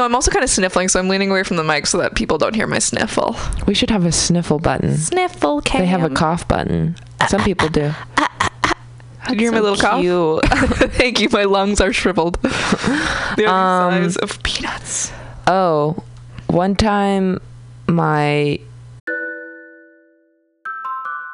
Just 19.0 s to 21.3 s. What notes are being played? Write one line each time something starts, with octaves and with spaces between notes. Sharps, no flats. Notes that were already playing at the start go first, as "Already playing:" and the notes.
E4 B4 D5 F#6 A6
E6 G6
C6 E6
D6 F#6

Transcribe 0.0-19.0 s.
I'm also kind of sniffling, so I'm leaning away from the mic so that people don't hear my sniffle. We should have a sniffle button. Sniffle cam. They have a cough button. Some people do. Uh, Did you hear my So little cough? Thank you. My lungs are shriveled. They're Um, the size of peanuts. Oh, one time my